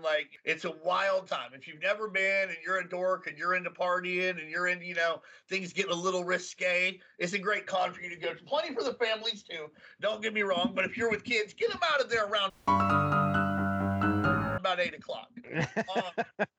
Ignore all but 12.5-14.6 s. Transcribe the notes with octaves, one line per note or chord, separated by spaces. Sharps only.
G2 B5 C#6
E6
D3 D#6 F6
G2 D#6 F6
G2 E6 F#6
G2
G2
G#2 E6 F#6
A1 D#6 F6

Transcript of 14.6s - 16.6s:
about eight o'clock. Um,